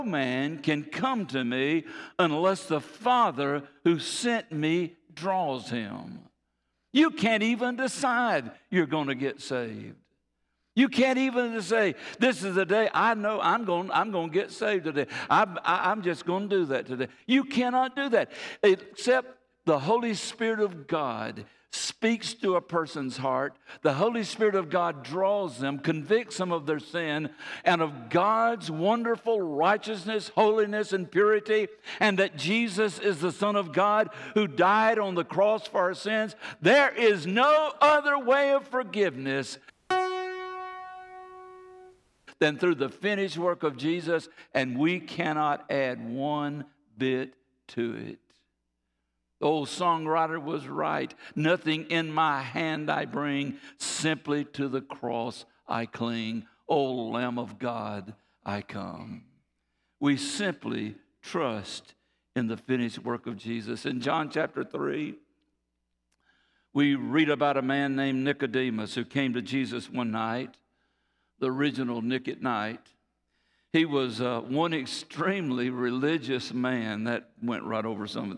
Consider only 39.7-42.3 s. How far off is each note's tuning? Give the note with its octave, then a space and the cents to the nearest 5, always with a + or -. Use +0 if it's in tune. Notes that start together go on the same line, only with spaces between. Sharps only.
F#4 +0 F#5 +10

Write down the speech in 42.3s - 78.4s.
than through the finished work of Jesus, and we cannot add one bit to it. The old songwriter was right. Nothing in my hand I bring, simply to the cross I cling. O Lamb of God, I come. We simply trust in the finished work of Jesus. In John chapter 3, we read about a man named Nicodemus who came to Jesus one night, the original Nick at Nite. He was uh, one extremely religious man. That went right over some of